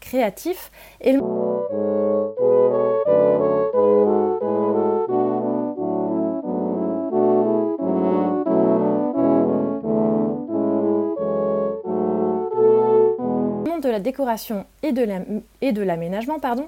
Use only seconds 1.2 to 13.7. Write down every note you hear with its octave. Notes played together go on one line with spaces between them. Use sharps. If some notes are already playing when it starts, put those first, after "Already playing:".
Already playing: B2 F#3 A3
B4 D5
G#2 G#3 A4 C#5
B2 G#3 G#4 B4
A4 C#5
F#2 D3 A3 B4 D5
A4 C#5
G#2 G#3 G#4 B4
F#4 A4
A2 G#3 G#4 B4
F#4 A4
B2 A3 D4 F#4
B3 D4
A2 F#3 A3 D4 F#4
C#4 E4
G#2 F#3 A3 B3 D4
C#4 E4
B2 A3 D4 F#4
E4 G#4
G#2 F#3 A3 C#4 E4
D4 F#4
B2 F#3 A3 C#4 E4
B3 D4
E2 B2 G#3 C#4 E4
A3 C#4
E2 D3 A3
B3 D4
A2 G#3 C#4 E4
E4 G#4
F#2 E3 G#3 A4 C#5
G#2 F#3 A3 F#4 A4
F#4 A4
B2 A3 F#4 A4
E2 B2 G#3 B3